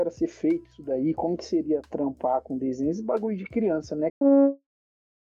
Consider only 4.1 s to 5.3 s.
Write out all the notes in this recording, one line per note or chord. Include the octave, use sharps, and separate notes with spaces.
C#4